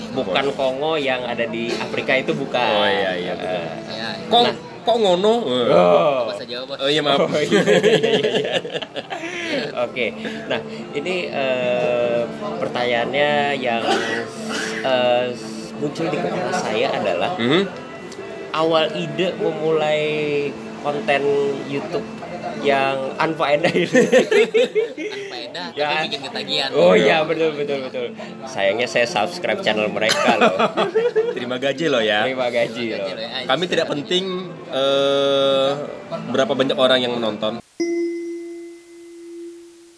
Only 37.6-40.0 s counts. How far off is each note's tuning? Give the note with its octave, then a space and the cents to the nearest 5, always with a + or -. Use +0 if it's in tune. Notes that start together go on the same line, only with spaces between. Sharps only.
F4 -45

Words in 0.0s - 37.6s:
Bukan Kongo yang ada di Afrika itu bukan. Oh, iya, iya, betul. Eh, ya Kok Nah. kok ngono? oh. bahasa Jawa bos Oh iya maaf. Oh, iya, iya, iya, iya. Oke, nah ini eh, pertanyaannya yang eh, muncul di kepala saya adalah Mhm. Awal ide memulai konten YouTube yang unfaedah ini. faedah Ya. tapi bikin ketagihan Oh iya betul betul betul. Sayangnya saya subscribe channel mereka loh. Terima gaji loh ya. Terima gaji loh. Kami tidak penting eh, berapa banyak orang yang menonton.